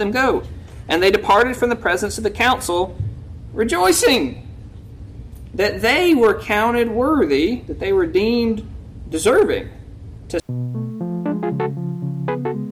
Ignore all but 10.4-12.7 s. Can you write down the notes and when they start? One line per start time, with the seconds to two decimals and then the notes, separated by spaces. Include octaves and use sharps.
10.49 B2
10.75 A3
11.01 F3
11.26 G#3 D4
11.43 F4 G#4
11.52 C#3
11.60 F#4 A4
11.77 F3
12.02 C#3
12.28 B3 G#4 B4
12.45 F#4 A4
12.54 G#3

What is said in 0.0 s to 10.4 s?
them go. And they departed from the presence of the council, rejoicing that they were counted worthy, that they were deemed deserving to